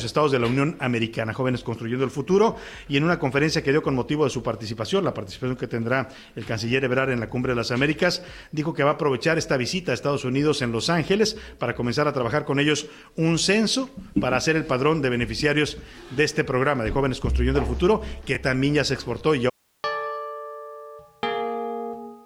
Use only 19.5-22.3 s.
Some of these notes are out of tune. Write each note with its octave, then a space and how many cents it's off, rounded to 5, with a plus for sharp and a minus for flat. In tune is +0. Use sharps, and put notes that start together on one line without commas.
A4 +10 D5 +0 G#5 +0
A#3 +0 G#4 +0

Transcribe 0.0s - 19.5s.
estados de la Unión Americana, Jóvenes Construyendo el Futuro, y en una conferencia que dio con motivo de su participación, la participación que tendrá el canciller Ebrard en la Cumbre de las Américas, dijo que va a aprovechar esta visita a Estados Unidos en Los Ángeles para comenzar a trabajar con ellos un censo para hacer el padrón de beneficiarios de este programa de Jóvenes Construyendo el Futuro, que también ya se exportó y ya